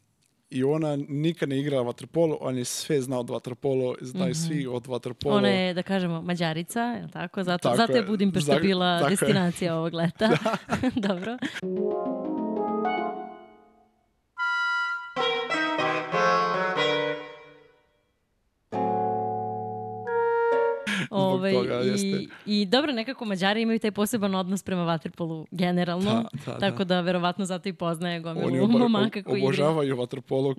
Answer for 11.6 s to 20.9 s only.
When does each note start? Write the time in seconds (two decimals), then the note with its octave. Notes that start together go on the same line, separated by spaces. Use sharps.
11.63 F#3
11.76 G#3
11.91 F4
12.05 C4
12.25 D#4
12.38 A3
12.56 G#4
12.68 A3
12.85 F#5
12.98 F4
14.39 B5 F6
15.16 B3 A#4
15.50 D#4 E5
15.78 B2 D#3 D#5
16.12 F3 G#3 A3
16.54 F#3
16.76 D3 A#4 B4
18.72 A2 F#3 C4 A4 F#5 G#5
20.07 A#4 G#6
20.52 C#5 D5 F5